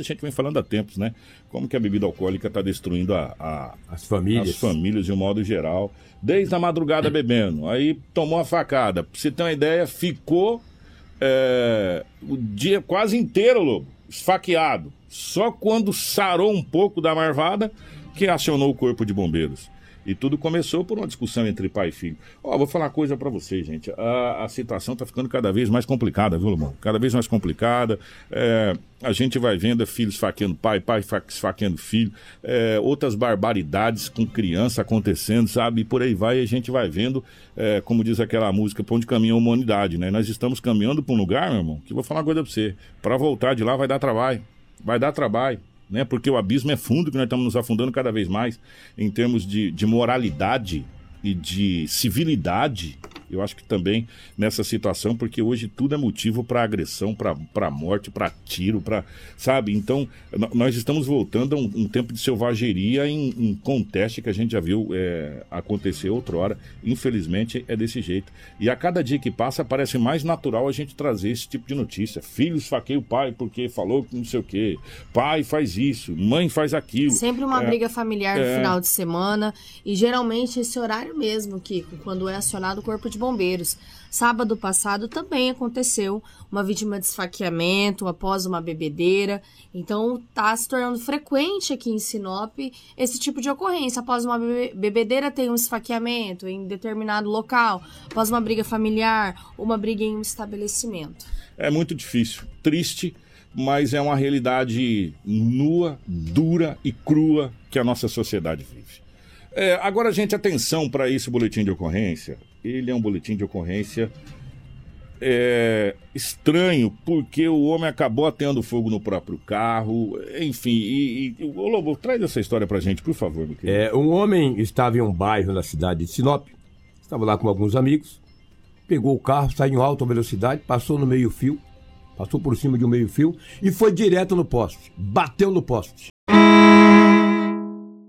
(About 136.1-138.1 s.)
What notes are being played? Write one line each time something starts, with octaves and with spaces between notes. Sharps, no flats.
G#3 E4